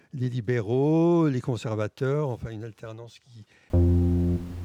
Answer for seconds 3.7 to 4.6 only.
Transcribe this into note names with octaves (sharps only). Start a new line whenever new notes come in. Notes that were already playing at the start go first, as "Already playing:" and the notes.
F2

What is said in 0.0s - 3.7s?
les libéraux, les conservateurs, enfin une alternance qui,